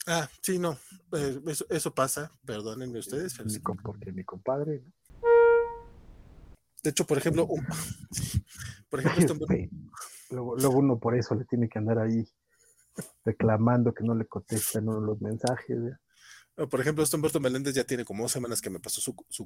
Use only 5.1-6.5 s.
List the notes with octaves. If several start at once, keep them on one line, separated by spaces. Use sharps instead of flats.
A#4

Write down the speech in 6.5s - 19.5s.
De hecho, por ejemplo, por ejemplo, luego, luego, uno por eso le tiene que andar ahí reclamando que no le contestan los mensajes. Por ejemplo, este Humberto Meléndez ya tiene como dos semanas que me pasó su, su